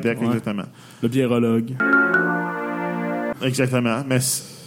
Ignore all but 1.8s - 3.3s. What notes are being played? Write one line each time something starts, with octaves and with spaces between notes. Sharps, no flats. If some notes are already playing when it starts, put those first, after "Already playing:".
Already playing: F3 A3 C#4 F#4 F6
F6
F3 A#3 D4 F#6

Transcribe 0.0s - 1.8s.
exactement. Le biérologue.